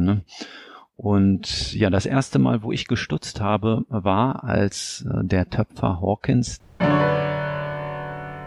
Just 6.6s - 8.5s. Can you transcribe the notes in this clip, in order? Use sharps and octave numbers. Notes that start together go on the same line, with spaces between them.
F#2 D3 D5
C#5
B4 D5